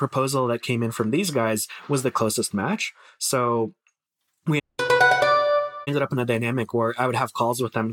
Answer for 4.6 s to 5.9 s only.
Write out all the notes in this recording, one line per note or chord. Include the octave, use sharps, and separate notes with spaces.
B4
B4
F#5
F#5
D5